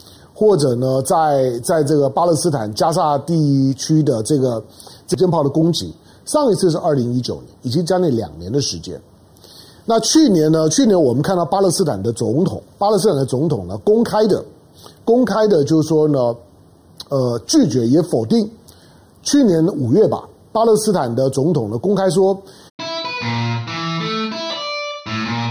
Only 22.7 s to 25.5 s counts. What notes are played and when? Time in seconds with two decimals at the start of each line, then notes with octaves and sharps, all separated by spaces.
22.80 E4
23.05 B4
23.22 A#2
23.67 E3
24.00 A3
24.32 E4
24.51 D5
25.06 A2
25.26 A#2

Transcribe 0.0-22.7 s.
或者呢在在这个巴勒斯坦加萨地区的这个这舰炮的攻击。上一次是二零一九年，已经将近两年的时间。那去年呢？去年我们看到巴勒斯坦的总统，巴勒斯坦的总统呢公开的。公开的，就是说呢，呃，拒绝也否定。去年五月吧，巴勒斯坦的总统呢公开说，